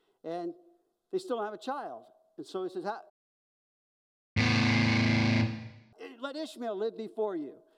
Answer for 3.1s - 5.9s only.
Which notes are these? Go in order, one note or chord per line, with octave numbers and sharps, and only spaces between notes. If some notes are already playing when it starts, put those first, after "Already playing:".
A2 B3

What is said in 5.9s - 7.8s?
Let Ishmael live before you.